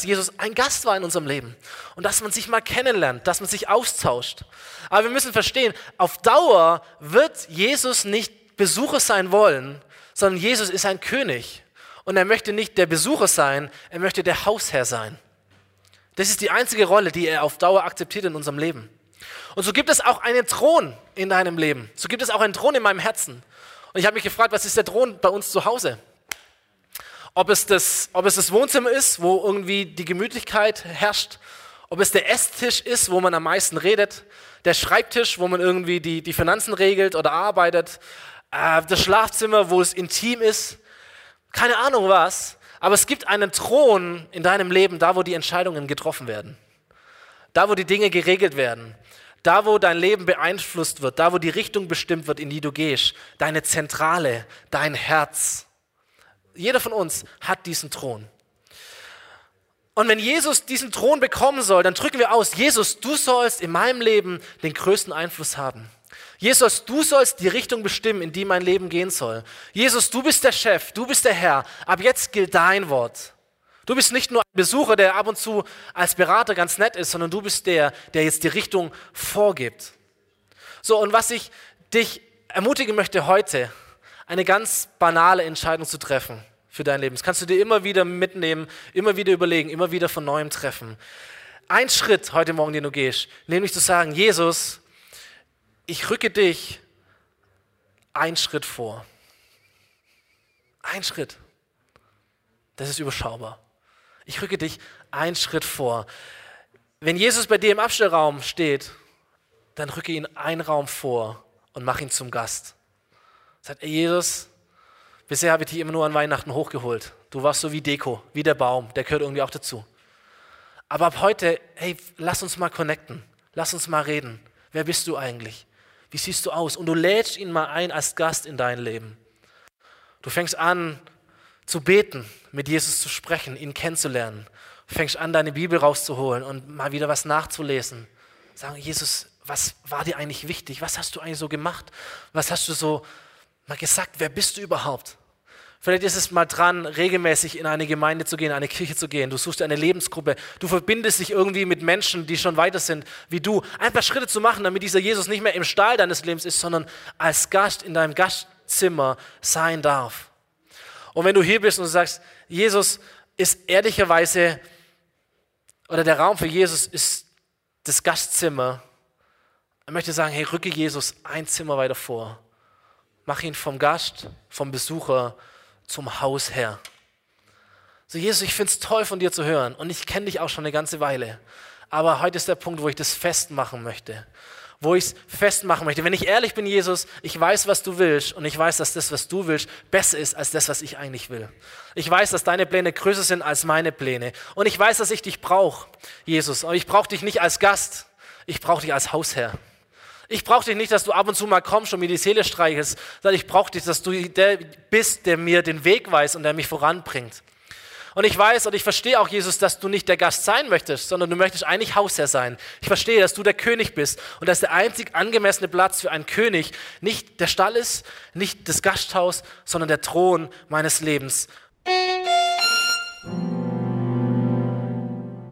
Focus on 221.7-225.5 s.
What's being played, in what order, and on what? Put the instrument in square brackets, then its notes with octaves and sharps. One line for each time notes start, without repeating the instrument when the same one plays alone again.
[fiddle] F#4
F5
F6
[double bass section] B2 F3 G3 A#3 B3